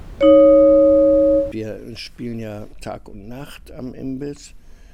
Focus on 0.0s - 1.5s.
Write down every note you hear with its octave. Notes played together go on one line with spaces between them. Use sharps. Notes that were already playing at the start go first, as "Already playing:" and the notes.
D#4 C#5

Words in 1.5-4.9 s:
Wir spielen ja Tag und Nacht am Imbiss